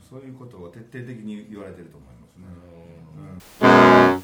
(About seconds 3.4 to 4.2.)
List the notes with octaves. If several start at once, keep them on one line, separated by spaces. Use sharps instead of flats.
F#2 B2 G#3